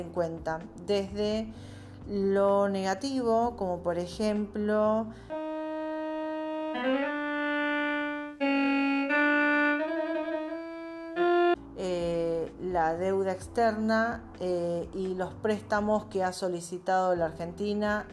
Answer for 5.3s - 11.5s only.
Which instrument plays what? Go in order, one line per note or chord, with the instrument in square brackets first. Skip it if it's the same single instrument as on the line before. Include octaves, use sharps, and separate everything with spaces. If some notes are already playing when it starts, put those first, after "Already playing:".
Already playing: [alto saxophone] D#4
B3
C4
C#4
D4
C#4
D4
D#4
E4
D#4
E4
D#4
E4
D#4
E4
F4